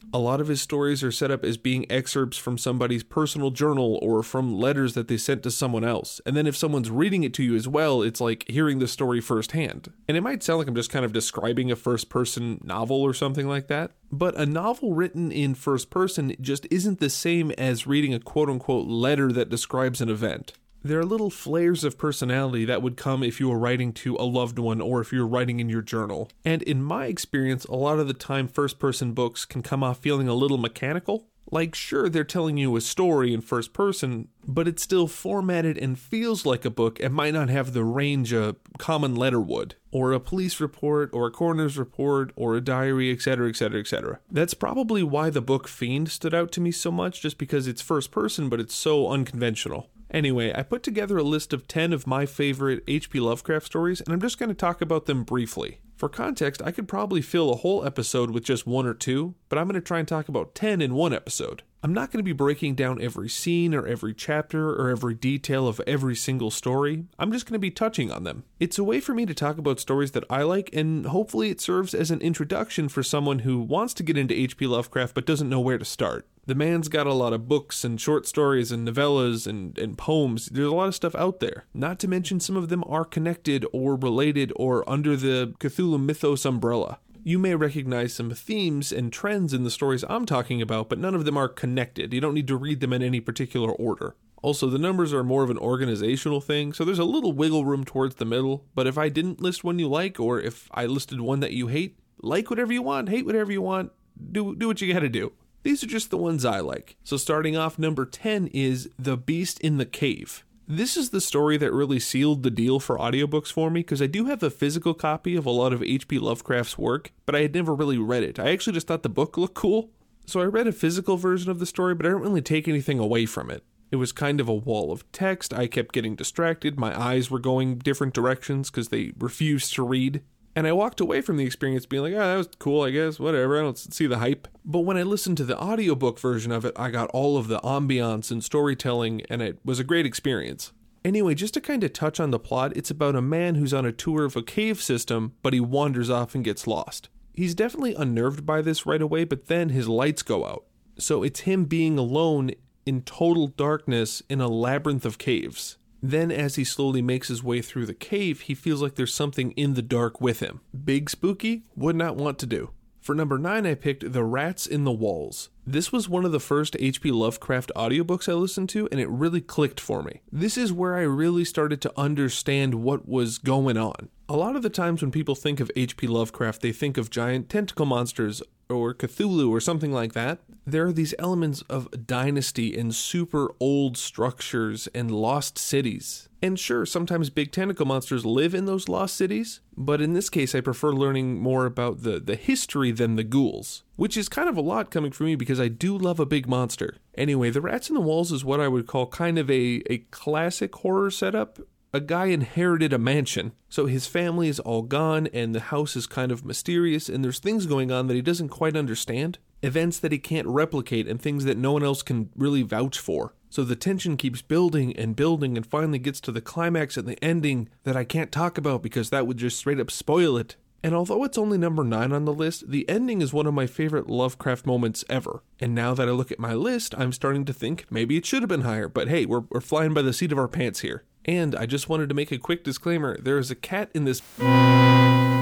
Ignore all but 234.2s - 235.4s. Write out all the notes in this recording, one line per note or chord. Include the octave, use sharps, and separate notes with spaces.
B2 C4 B4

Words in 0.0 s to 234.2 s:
A lot of his stories are set up as being excerpts from somebody's personal journal or from letters that they sent to someone else. And then if someone's reading it to you as well, it's like hearing the story firsthand. And it might sound like I'm just kind of describing a first person novel or something like that. But a novel written in first person just isn't the same as reading a quote unquote letter that describes an event. There are little flares of personality that would come if you were writing to a loved one or if you were writing in your journal. And in my experience, a lot of the time, first person books can come off feeling a little mechanical. Like, sure, they're telling you a story in first person, but it's still formatted and feels like a book and might not have the range a common letter would, or a police report, or a coroner's report, or a diary, etc., etc., etc. That's probably why the book Fiend stood out to me so much, just because it's first person, but it's so unconventional. Anyway, I put together a list of 10 of my favorite H.P. Lovecraft stories, and I'm just going to talk about them briefly. For context, I could probably fill a whole episode with just one or two, but I'm going to try and talk about 10 in one episode. I'm not going to be breaking down every scene or every chapter or every detail of every single story. I'm just going to be touching on them. It's a way for me to talk about stories that I like, and hopefully it serves as an introduction for someone who wants to get into H.P. Lovecraft but doesn't know where to start. The man's got a lot of books and short stories and novellas and, and poems. There's a lot of stuff out there. Not to mention, some of them are connected or related or under the Cthulhu mythos umbrella. You may recognize some themes and trends in the stories I'm talking about, but none of them are connected. You don't need to read them in any particular order. Also, the numbers are more of an organizational thing, so there's a little wiggle room towards the middle. But if I didn't list one you like, or if I listed one that you hate, like whatever you want, hate whatever you want, do, do what you gotta do. These are just the ones I like. So, starting off, number 10 is The Beast in the Cave. This is the story that really sealed the deal for audiobooks for me because I do have a physical copy of a lot of H.P. Lovecraft's work, but I had never really read it. I actually just thought the book looked cool. So I read a physical version of the story, but I didn't really take anything away from it. It was kind of a wall of text. I kept getting distracted. My eyes were going different directions because they refused to read. And I walked away from the experience being like, oh, that was cool, I guess, whatever, I don't see the hype. But when I listened to the audiobook version of it, I got all of the ambiance and storytelling, and it was a great experience. Anyway, just to kind of touch on the plot, it's about a man who's on a tour of a cave system, but he wanders off and gets lost. He's definitely unnerved by this right away, but then his lights go out. So it's him being alone in total darkness in a labyrinth of caves. Then, as he slowly makes his way through the cave, he feels like there's something in the dark with him. Big spooky? Would not want to do. For number 9, I picked The Rats in the Walls. This was one of the first H.P. Lovecraft audiobooks I listened to, and it really clicked for me. This is where I really started to understand what was going on. A lot of the times when people think of H.P. Lovecraft, they think of giant tentacle monsters or Cthulhu or something like that. There are these elements of dynasty and super old structures and lost cities. And sure, sometimes big tentacle monsters live in those lost cities, but in this case, I prefer learning more about the, the history than the ghouls, which is kind of a lot coming from me because I do love a big monster. Anyway, The Rats in the Walls is what I would call kind of a, a classic horror setup a guy inherited a mansion, so his family is all gone, and the house is kind of mysterious, and there's things going on that he doesn't quite understand. Events that he can't replicate, and things that no one else can really vouch for. So the tension keeps building and building, and finally gets to the climax and the ending that I can't talk about because that would just straight up spoil it. And although it's only number 9 on the list, the ending is one of my favorite Lovecraft moments ever. And now that I look at my list, I'm starting to think maybe it should have been higher, but hey, we're, we're flying by the seat of our pants here. And I just wanted to make a quick disclaimer there is a cat in this